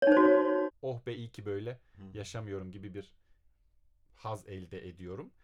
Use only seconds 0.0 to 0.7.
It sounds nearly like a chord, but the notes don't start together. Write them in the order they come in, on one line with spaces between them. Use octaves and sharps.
C#5 D#4 C5 F#4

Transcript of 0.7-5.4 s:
Oh be iyi ki böyle yaşamıyorum gibi bir haz elde ediyorum.